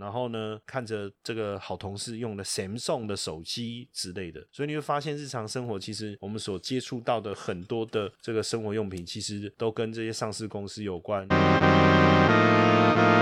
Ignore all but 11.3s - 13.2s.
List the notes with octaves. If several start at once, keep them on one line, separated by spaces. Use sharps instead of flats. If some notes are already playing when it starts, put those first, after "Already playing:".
Already playing: F#2 D#3 G3 C4
F#2 D#3 G3 C4
A2 F3 A#3 D#4
A2 F3 A#3 D#4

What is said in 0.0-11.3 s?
然后呢，看着这个好同事用的 Samsung 的手机之类的，所以你会发现日常生活其实我们所接触到的很多的这个生活用品，其实都跟这些上市公司有关。